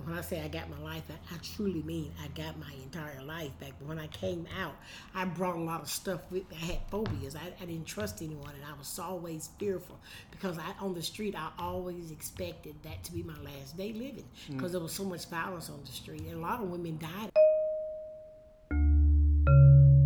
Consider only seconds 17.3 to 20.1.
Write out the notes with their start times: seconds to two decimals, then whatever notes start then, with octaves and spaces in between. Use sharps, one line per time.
17.36 D#5
18.71 D2
19.47 C#3